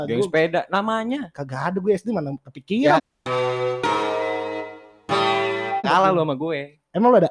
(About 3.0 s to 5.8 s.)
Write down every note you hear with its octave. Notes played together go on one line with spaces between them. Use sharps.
B2
G#2 A#4
A2 G3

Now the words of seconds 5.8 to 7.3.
kalah lu sama gue. Emang lu ada?